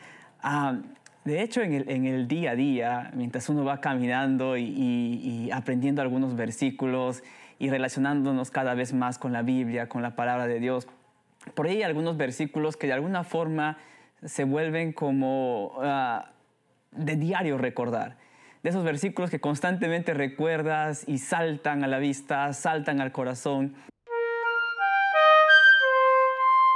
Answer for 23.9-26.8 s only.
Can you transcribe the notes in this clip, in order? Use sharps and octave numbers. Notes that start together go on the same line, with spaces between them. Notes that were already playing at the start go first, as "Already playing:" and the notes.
A#4
F6
G5
D#5
G6
C5
C6